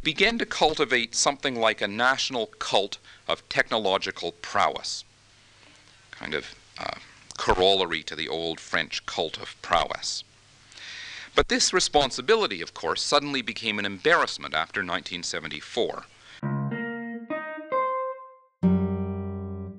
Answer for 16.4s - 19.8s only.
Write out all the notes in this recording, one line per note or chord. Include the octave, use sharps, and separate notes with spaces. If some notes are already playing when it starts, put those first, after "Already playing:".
C#2
A#3
D#4
C5
F#2 G3